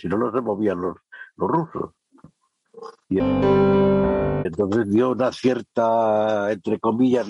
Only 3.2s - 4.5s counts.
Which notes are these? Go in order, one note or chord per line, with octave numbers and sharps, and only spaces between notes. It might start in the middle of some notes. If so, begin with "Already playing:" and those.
Already playing: G1 C4
G3
G3
G1